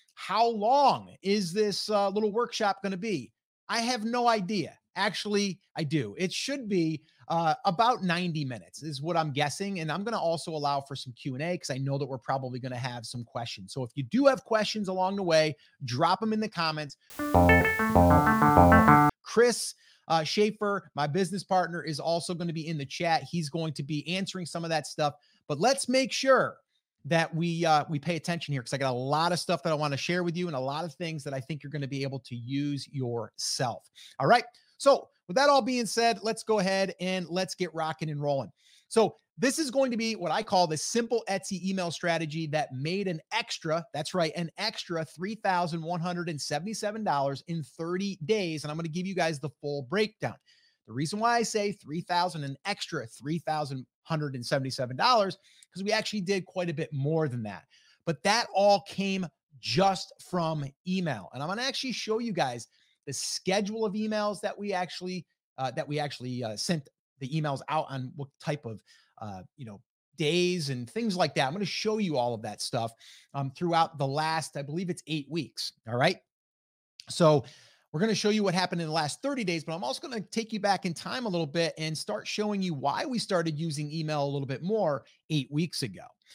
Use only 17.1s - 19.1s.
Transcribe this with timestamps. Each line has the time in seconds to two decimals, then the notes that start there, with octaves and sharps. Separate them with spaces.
17.19 D4
17.34 F2
17.49 A4
17.65 A4
17.79 A3
17.95 F2
18.10 D3
18.27 A3
18.42 D3
18.57 F2
18.72 A3
18.88 D3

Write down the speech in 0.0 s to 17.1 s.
how long is this uh, little workshop going to be? I have no idea. Actually, I do. It should be uh, about 90 minutes is what I'm guessing. And I'm going to also allow for some Q&A because I know that we're probably going to have some questions. So if you do have questions along the way, drop them in the comments.